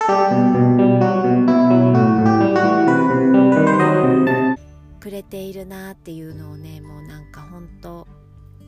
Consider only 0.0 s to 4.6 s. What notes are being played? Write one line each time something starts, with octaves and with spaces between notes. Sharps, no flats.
A4
G3 G4
B2
B2
G3
F#3 F#4
B2
B2 E4
F#3
A2 F#4
A2
G4
G3
F#4
E3
C3 B4
C3
G3
D#3 B4
C5
F#3 D#5
C3
C3 A5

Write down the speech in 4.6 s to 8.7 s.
くれているなっていうのをねもうなんか本当